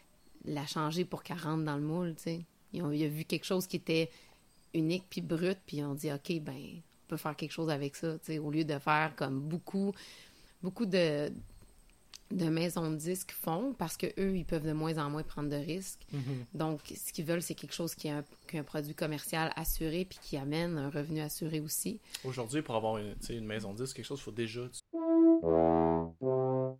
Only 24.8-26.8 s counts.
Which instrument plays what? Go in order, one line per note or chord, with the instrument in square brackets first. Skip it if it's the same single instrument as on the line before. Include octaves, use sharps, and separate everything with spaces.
[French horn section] E4
E2
C3